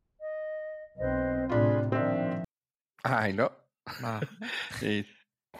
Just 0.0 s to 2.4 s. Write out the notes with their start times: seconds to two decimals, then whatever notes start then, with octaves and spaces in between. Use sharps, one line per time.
0.19 D#5
0.99 B1 C4 B4 C5 D#5
1.49 A2 C3 D4 F4 G#4 B5 C6
1.92 A#2 D#3 F3 C4 D4 E5